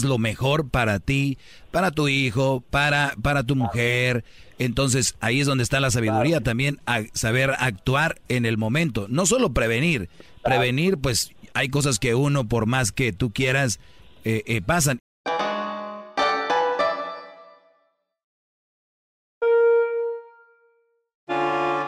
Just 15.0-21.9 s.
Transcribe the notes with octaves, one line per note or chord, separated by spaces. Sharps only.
E3 G5
G#3 D4 F#4
G4 A4 D5 F#5
B4 G#5 A5
D5 E5
A#4
D3 C#4 D4 F4
F4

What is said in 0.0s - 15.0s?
es lo mejor para ti, para tu hijo, para, para tu mujer. Entonces ahí es donde está la sabiduría también, a saber actuar en el momento. No solo prevenir, prevenir pues hay cosas que uno por más que tú quieras eh, eh, pasan